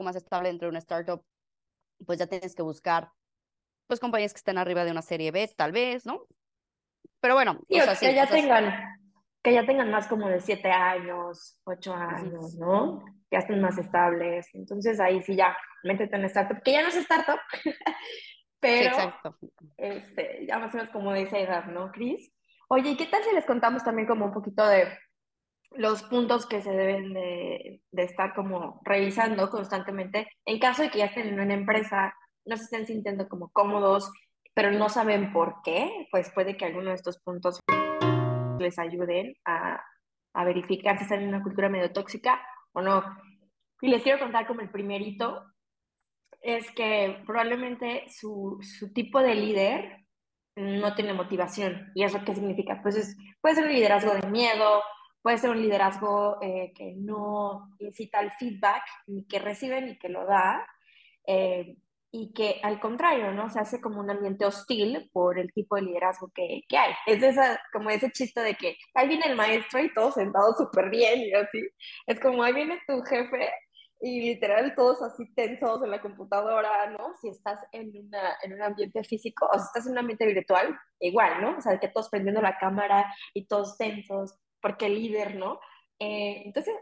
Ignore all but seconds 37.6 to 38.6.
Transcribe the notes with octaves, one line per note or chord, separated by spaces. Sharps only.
D#4 G4 C#5
B2 D#4 F4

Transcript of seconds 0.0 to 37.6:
más estable dentro de una startup, pues ya tienes que buscar, pues, compañías que estén arriba de una serie B, tal vez, ¿no? Pero bueno, o sea, que ya tengan, que ya tengan más como de siete años, ocho años, ¿no? Que ya estén más estables. Entonces, ahí sí ya, métete en startup, que ya no es startup, pero exacto. Este, ya más o menos como de esa edad, ¿no, Cris? Oye, ¿y qué tal si les contamos también como un poquito de los puntos que se deben de, estar como revisando constantemente en caso de que ya estén en una empresa, no se estén sintiendo como cómodos, pero no saben por qué, pues puede que alguno de estos puntos